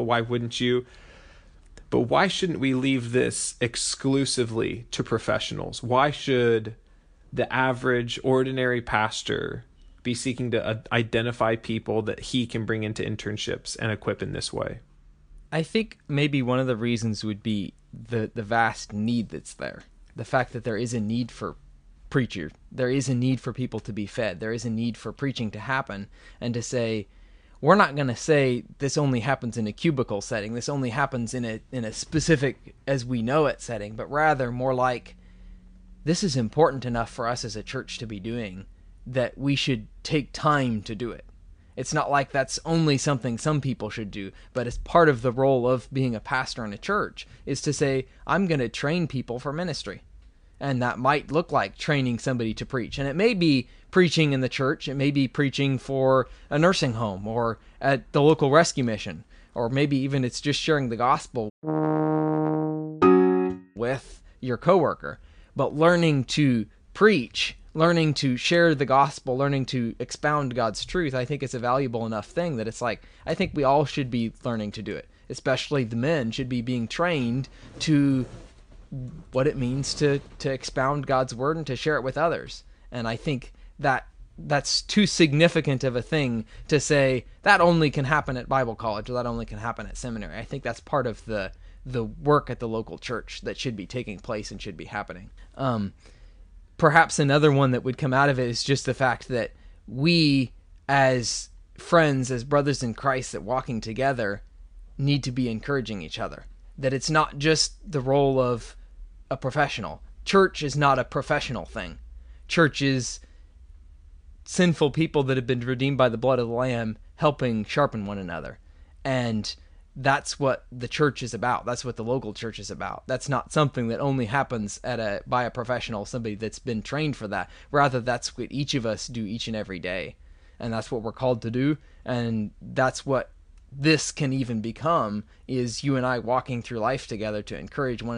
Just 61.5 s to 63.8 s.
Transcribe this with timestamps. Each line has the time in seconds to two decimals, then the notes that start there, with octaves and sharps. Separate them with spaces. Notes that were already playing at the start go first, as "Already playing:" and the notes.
61.65 D#3
63.02 F#3 C#4 D#6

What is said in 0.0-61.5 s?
Why wouldn't you? But why shouldn't we leave this exclusively to professionals? Why should the average, ordinary pastor be seeking to uh, identify people that he can bring into internships and equip in this way? I think maybe one of the reasons would be the the vast need that's there. The fact that there is a need for preacher. There is a need for people to be fed. There is a need for preaching to happen and to say, we're not going to say this only happens in a cubicle setting. This only happens in a in a specific as we know it setting, but rather more like this is important enough for us as a church to be doing that we should take time to do it. It's not like that's only something some people should do, but it's part of the role of being a pastor in a church is to say, I'm going to train people for ministry and that might look like training somebody to preach. And it may be preaching in the church, it may be preaching for a nursing home or at the local rescue mission, or maybe even it's just sharing the gospel